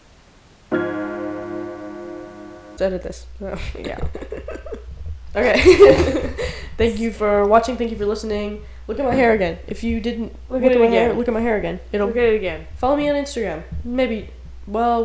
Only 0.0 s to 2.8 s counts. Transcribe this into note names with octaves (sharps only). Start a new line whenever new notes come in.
G#2 F3 F6 G#6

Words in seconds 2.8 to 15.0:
to edit this. so. Yeah. Okay. Thank you for watching. Thank you for listening. Look at my hair again. If you didn't Look look, at at, it my hair, again. look at my hair again. It'll Look at it again. follow me on Instagram. Maybe, well,